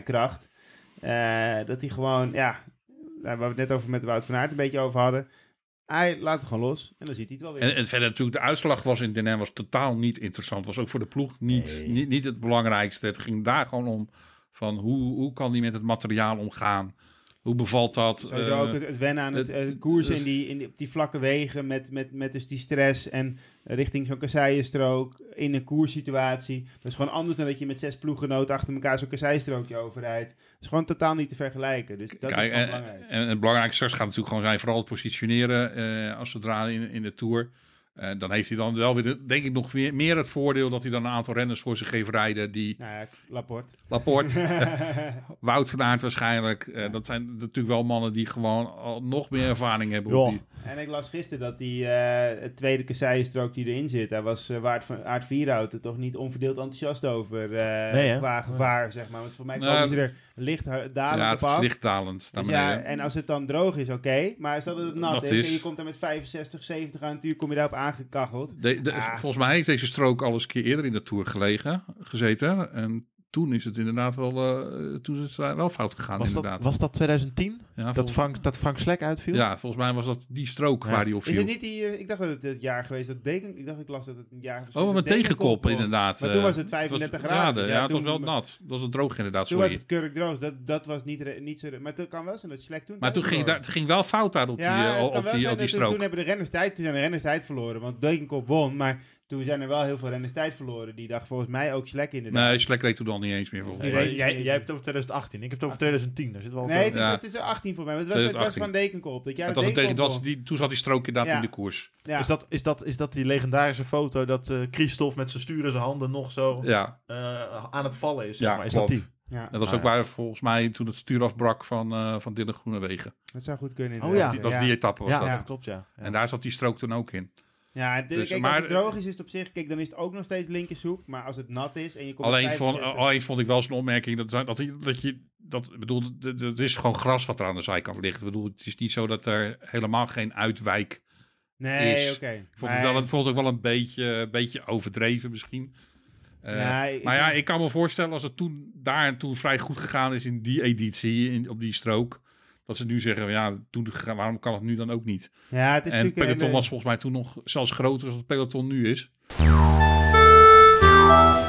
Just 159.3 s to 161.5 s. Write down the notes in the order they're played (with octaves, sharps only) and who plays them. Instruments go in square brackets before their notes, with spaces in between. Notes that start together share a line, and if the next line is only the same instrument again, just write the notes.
[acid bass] D#2
[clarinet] A5
A4
[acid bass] E2 [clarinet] G4
[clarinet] E5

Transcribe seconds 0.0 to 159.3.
kracht. Eh, dat hij gewoon, ja, waar we het net over met Wout van Aert een beetje over hadden. Hij laat het gewoon los en dan ziet hij het wel weer. En, en verder natuurlijk, de uitslag was in Den was totaal niet interessant. Was ook voor de ploeg niet, niet, niet het belangrijkste. Het ging daar gewoon om van hoe, hoe kan die met het materiaal omgaan? Hoe bevalt dat? Sowieso Eh, ook het, het wennen aan het, het- in die, in die, op die vlakke wegen met, met, met dus die stress en richting zo'n kasseienstrook in een koerssituatie. Dat is gewoon anders dan dat je met zes ploeggenoten achter elkaar zo'n kasseienstrookje overrijdt. Dat is gewoon totaal niet te vergelijken. Dus dat Kijk, is en, belangrijk. en het belangrijkste straks gaat natuurlijk gewoon zijn vooral het positioneren eh, als zodra in, in de Tour. Eh, dan heeft hij dan wel weer, de- denk ik, nog meer het voordeel dat hij dan een aantal renners voor zich heeft rijden die Nou ja, Laporte. Laporte, Wout van Aert waarschijnlijk. eh, dat zijn natuurlijk wel mannen die gewoon al nog meer ervaring hebben. op Ja. die, En ik las gisteren dat die eh, het tweede kasseienstrook die erin zit, daar was uh, Waard van Aert Vierhout er toch niet onverdeeld enthousiast over eh, Nee, qua gevaar, zeg maar. Want voor mij komen ze er licht dalend ja, het op is naar Dus ja, en als het dan droog is, oké. Maar stel dat het nat, Nat is, is. en je komt daar met 65, 70 aan het uur, kom je daarop aangekacheld. De, de- Ah. Volgens mij heeft deze strook al eens een keer eerder in de Tour gelegen, gezeten. En toen is het inderdaad wel, eh, toen is het wel fout gegaan Was inderdaad. dat, was dat 2010? ja, Dat volgens, Frank, dat Frank Slek uitviel? ja, volgens mij was dat die strook Ja. waar die op Is viel. het niet die, eh, ik dacht dat het het jaar geweest dat Deken, ik dacht ik las dat het een jaar was. Oh, met tegenkop inderdaad. Maar toen eh, was het 35 was- graden, Ja, de- ja, ja, het was toen- wel nat. Dat was het droog inderdaad, Toen sorry. was het kurk droog, dat, dat was niet, niet zo... Maar het kan wel zijn dat Slek toen... Maar toen ging, daar, het ging wel fout daar op die, op die, op toen, strook. toen hebben de renners tijd, toen zijn de renners tijd verloren. Want Dekenkop won, maar toen zijn er wel heel veel renners tijd verloren. Die dag volgens mij ook Slek inderdaad. Nee, Slek reed toen al niet eens meer volgens mij. jij, jij hebt het over 2018. Ik heb het over 2010. Daar zit wel Nee, het is, Ja. het is er 18 voor mij. want Het was, het was 2018. van Dekenkop. Dat jij Het was een tegen, was die, toen zat die strook inderdaad Ja. in de koers. Ja. Is, dat, is, dat, is dat die legendarische foto dat eh Christophe met zijn stuur in zijn handen nog zo Ja, eh, aan het vallen is? Zeg Ja, maar. Is klopt. dat die? ja, dat was Ah, ook ja. waar volgens mij toen het stuur afbrak van, eh van Dylan Groenewegen. dat zou goed kunnen. Oh, inderdaad. ja. Dat was die etappe was Ja, dat. dat klopt, ja. ja. En daar zat die strook toen ook in. Ja, Dus, kijk, maar- als het droog is, is het op zich... Kijk, dan is het ook nog steeds linkerzoek. Maar als het nat is en je komt Alleen vond, 65 alleen vond ik wel zo'n opmerking dat, dat, dat je... Dat, bedoel, het is gewoon gras wat er aan de zijkant ligt. Ik bedoel, het is niet zo dat er helemaal geen uitwijk Nee, oké. Ik vond, het wel, ik vond het ook wel een beetje, beetje overdreven misschien. Eh, Ja, ik- maar ja, ik kan me voorstellen als het toen daar en toen vrij goed gegaan is in die editie, in, op die strook. Dat ze nu zeggen, ja, toen, waarom kan het nu dan ook niet? Ja, het is En peloton hele- was volgens mij toen nog zelfs groter dan het peloton nu is.